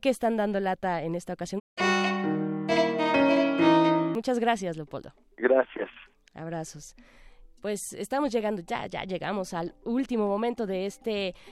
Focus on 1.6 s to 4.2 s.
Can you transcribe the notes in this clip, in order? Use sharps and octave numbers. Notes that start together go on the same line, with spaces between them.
G3 F#4
D#3
A#3 E4
D#4
C#4
E4
E3 D#4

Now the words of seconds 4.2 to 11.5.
Muchas gracias, Leopoldo. Gracias. Abrazos. Pues estamos llegando, ya, ya llegamos al último momento de este,